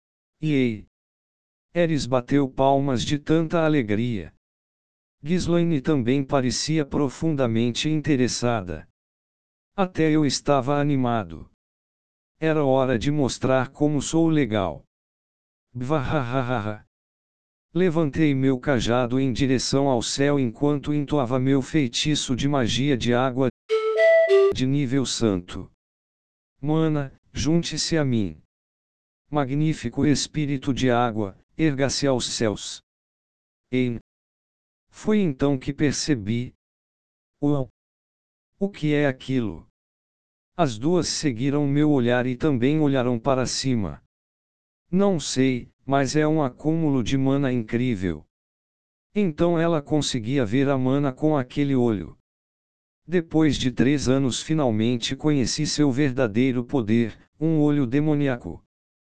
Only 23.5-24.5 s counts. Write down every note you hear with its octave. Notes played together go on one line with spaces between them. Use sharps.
A4
E5
G4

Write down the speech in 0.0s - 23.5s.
E ei! Eris bateu palmas de tanta alegria. Ghislaine também parecia profundamente interessada. Até eu estava animado. Era hora de mostrar como sou legal. Bvahahaha. Levantei meu cajado em direção ao céu enquanto entoava meu feitiço de magia de água